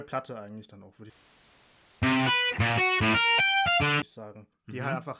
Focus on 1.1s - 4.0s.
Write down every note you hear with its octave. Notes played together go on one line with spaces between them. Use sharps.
C3
B4
A#2
F#4
A2
A#4
G5
F5
D3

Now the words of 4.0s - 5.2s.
ich sagen. Die Mhm. halt einfach